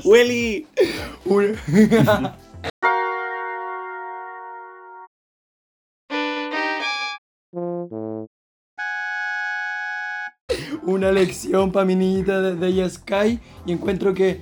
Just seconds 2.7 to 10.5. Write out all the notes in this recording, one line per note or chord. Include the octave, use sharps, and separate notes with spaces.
F#4 A#4 F5 G5
D4 B4
D#4 G4
G#5 D6
F3
A2
F#5 G#5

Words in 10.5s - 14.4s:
una lección para mi niñita de, de Sky. Y encuentro que